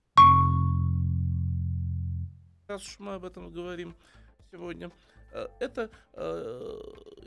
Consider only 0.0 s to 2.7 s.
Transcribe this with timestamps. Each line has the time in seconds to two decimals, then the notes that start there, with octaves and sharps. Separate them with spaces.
0.18 F1 C#6